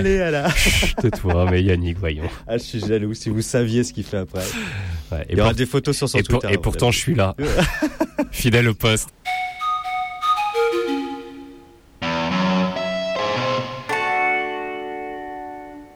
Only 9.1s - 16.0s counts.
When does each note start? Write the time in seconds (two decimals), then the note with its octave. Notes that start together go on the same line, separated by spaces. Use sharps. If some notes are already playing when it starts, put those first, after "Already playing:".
9.26 F#5
9.60 D#6
9.84 F#5
10.21 D#6
10.36 G#5
10.54 A#4
10.72 F4
10.87 C#4
12.02 E2
12.31 F#2
12.77 E5
13.16 G#4 C5
13.36 B2 C5
13.89 A3 D4 F#4 F#5 A5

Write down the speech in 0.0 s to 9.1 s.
allez à la, Tais-toi, mais Yannick, voyons. ah je suis jaloux. Si vous saviez ce qu'il fait après, Ouais, il y aura pour- des photos sur son et, pour- Twitter. et pourtant, je suis là. Fidèle au poste.